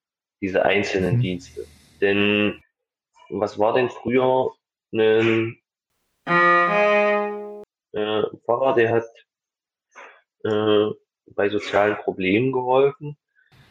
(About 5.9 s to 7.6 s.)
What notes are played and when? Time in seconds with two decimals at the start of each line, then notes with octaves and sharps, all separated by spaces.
6.28 F3
6.70 G#3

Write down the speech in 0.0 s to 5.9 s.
diese einzelnen mhm. Dienste. Denn was war denn früher ein